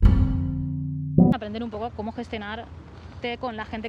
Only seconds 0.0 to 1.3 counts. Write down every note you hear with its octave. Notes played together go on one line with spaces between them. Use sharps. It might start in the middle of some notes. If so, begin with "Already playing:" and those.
F2 D3
F3 G3 B3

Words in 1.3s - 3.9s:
aprender un poco cómo gestionarte con la gente